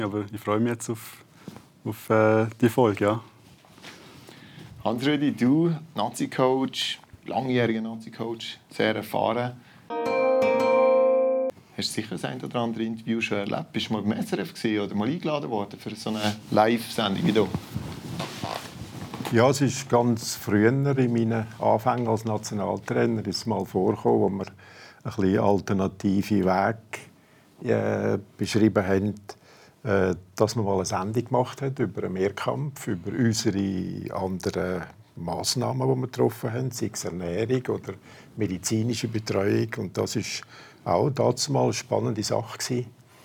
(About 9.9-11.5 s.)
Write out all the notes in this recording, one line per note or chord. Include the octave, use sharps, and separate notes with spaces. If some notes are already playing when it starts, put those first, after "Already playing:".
Already playing: A#3 D#4
C4
A#3
C4